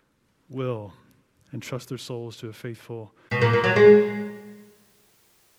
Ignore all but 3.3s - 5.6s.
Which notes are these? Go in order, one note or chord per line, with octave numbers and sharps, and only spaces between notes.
B2
A#2
A#2
F#3
G#3